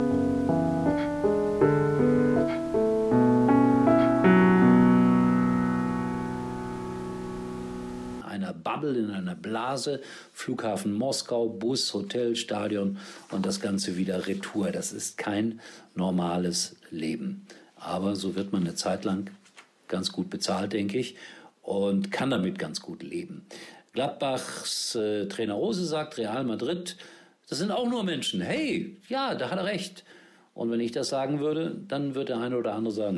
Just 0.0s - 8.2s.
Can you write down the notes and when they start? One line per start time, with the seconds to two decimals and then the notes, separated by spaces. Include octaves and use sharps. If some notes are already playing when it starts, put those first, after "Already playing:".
Already playing: C#3 B3
0.11 F#2
0.49 E3
0.86 D4
1.24 G#3
1.61 D3
1.99 B3
2.36 E4
2.74 A3
3.11 B2
3.48 C#4
3.87 E4
4.24 F#3
4.62 B2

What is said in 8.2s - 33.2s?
einer Bubble, in einer Blase. Flughafen Moskau, Bus, Hotel, Stadion und das Ganze wieder Retour. Das ist kein normales Leben. Aber so wird man eine Zeit lang ganz gut bezahlt, denke ich, und kann damit ganz gut leben. Gladbachs äh, Trainer Rose sagt, Real Madrid, das sind auch nur Menschen. Hey, ja, da hat er recht. Und wenn ich das sagen würde, dann wird der eine oder andere sagen,